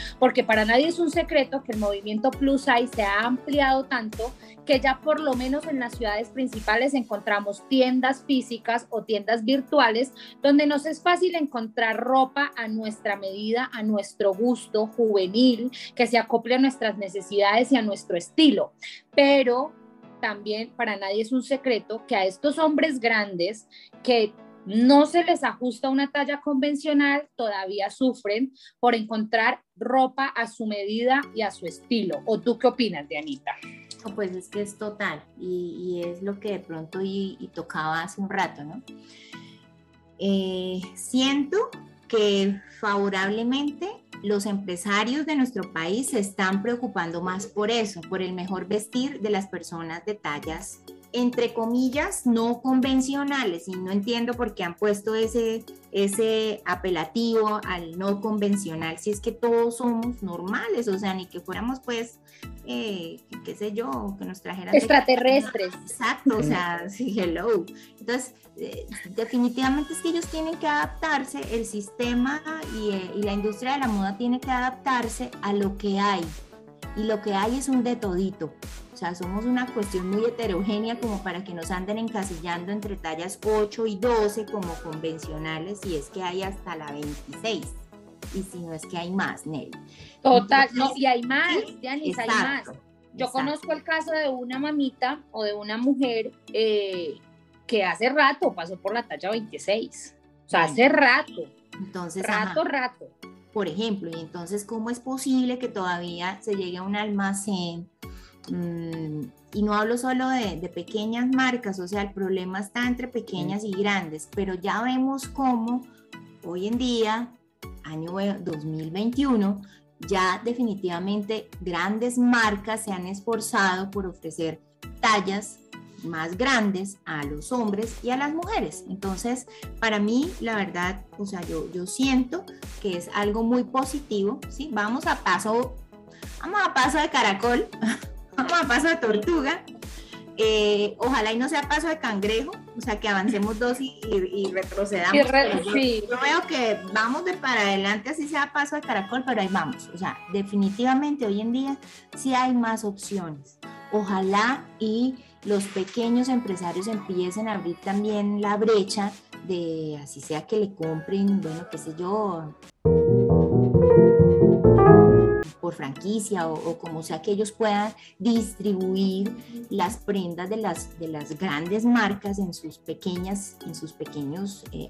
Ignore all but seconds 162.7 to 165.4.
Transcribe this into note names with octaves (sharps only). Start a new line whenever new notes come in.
E2 A#4
B2 G3
E2
B2 G3
F2 A#4
B4
A#4
C3 F3 A3
F2
C3 F3 A3
A#1 A4
G4
G#2 E3 G#4
A#1